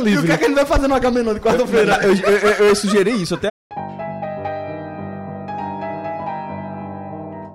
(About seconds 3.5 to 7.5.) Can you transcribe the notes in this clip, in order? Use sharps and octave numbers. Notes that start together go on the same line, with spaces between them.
G#5
G1 G5 A#5
E5 G#5
G1
D#5 G5
G2
D#5 G5
D#3
G1
G1
G#5
G2 G5 A#5
E5 G#5
D#3
E5 G#5
G1 B5
G5 A#5
G1
G2
D#3
A#5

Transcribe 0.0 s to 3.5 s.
E o livre. que é que ele vai fazer no Agamenon de quarta-feira? Eu, eu, eu, sugerir isso até